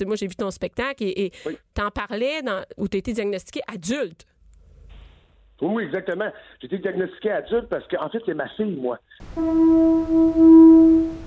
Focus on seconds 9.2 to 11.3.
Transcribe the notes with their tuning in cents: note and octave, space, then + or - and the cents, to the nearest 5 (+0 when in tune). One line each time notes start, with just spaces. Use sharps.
E4 -25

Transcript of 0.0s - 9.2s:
Moi j'ai vu ton spectacle et Oui. t'en parlais dans où tu été diagnostiqué adulte Oui, exactement. J'ai été diagnostiqué adulte parce que, en fait, c'est ma fille, moi.